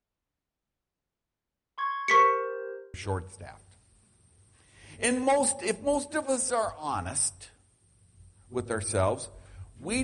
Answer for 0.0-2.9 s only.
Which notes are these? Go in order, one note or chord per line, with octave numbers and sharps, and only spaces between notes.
C6 C#6 G#6
G4 A#4 C5 C#6 B6 C#7